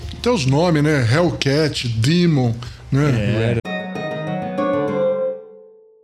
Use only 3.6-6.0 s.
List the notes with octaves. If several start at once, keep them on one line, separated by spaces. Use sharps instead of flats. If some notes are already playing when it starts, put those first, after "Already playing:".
F#3 D#5
B3
D#3 D#5
D#3 D#5
F#3
B3
D4 C#5
D3
G3 C5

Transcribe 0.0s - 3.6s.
Até os nomes, né? Hellcat, Demon, né? É.